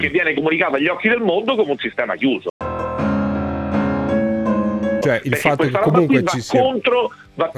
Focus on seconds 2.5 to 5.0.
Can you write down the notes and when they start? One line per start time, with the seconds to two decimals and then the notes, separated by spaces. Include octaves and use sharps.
2.61 E1 C5
2.79 C5
2.98 E2 C#3 G#3 C#4
3.35 E1
3.72 E2 C#3 G#3 C#4
4.08 A2 C#5
4.46 G#3 D#4 C5
4.83 A2 C#5